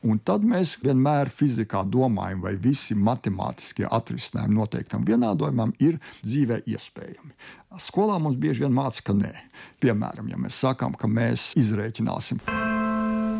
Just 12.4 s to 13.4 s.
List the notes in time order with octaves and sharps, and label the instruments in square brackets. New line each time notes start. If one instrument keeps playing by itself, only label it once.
[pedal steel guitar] A3 C5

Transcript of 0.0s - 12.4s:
Un tad mēs vienmēr fizikā domājam, vai visi matemātiskie atrisinājumi noteiktam vienādojumam ir dzīvē iespējami. Skolā mums bieži vien māca, ka nē. Piemēram, ja mēs sakām, ka mēs izrēķināsim